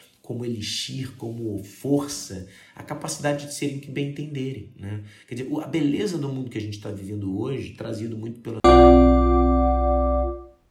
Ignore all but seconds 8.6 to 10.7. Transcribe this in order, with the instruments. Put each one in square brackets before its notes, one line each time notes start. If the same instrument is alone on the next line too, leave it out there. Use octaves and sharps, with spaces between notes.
[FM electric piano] B1 C4 F4 D5 F#5 D6